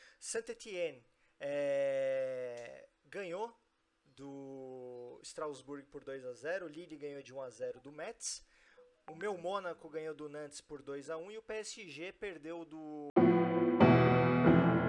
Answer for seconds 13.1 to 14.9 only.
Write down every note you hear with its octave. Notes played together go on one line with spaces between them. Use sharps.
A2 F3 B3
E2 B2 B3 E4
F1 F2 E3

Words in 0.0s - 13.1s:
Saint-Étienne é, ganhou do Strasbourg por 2 a 0 Lille ganhou de 1 a 0 do Metz. O meu Mônaco ganhou do Nantes por 2 a 1 e o PSG perdeu do